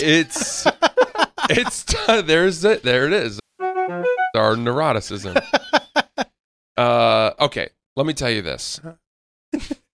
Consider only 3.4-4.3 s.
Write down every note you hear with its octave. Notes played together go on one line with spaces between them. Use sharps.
F#4
F#4
F3
B4
F#5